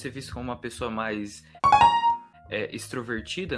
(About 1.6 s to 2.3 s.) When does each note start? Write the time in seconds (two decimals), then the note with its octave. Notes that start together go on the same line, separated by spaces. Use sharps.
1.64 C#6
1.72 G#5
1.81 A#5